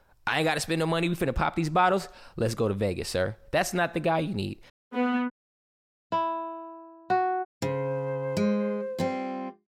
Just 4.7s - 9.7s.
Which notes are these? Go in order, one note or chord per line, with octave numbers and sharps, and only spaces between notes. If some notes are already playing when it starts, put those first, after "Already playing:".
B3
E4
F#4
C#3 C5
G#3
G3 C4 F4